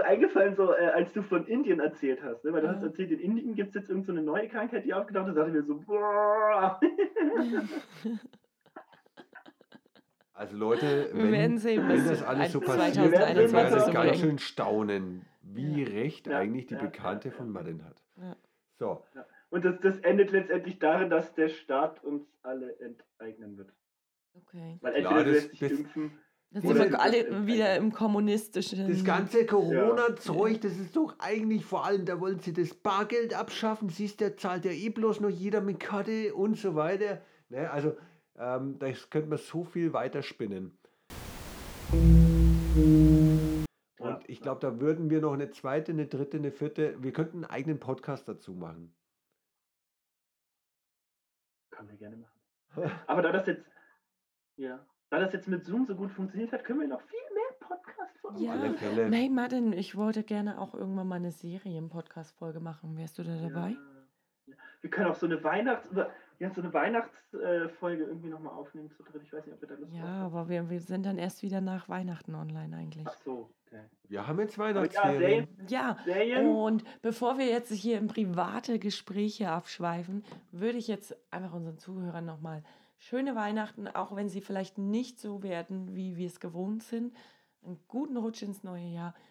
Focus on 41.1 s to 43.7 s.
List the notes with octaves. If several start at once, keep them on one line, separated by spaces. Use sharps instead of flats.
B1 E3
D#3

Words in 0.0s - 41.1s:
eingefallen, so äh, als du von Indien erzählt hast. Ne, weil du hast erzählt, in Indien gibt es jetzt irgendeine so neue Krankheit, die aufgetaucht ist. Da dachte ich mir so, boah. Also Leute, wenn, wenn das alles so passiert, werden wir ganz schön staunen, wie ja. recht ja, eigentlich die ja, Bekannte von Madden hat. So. Und das, das endet letztendlich darin, dass der Staat uns alle enteignen wird. Okay. Weil entweder Klar, das, das, impfen, das sind wir alle wieder im kommunistischen. Das ganze Corona-Zeug, das ist doch eigentlich vor allem, da wollen sie das Bargeld abschaffen. Siehst du, zahlt ja eh bloß noch jeder mit Karte und so weiter. Ne? Also ähm, da könnte man so viel weiterspinnen.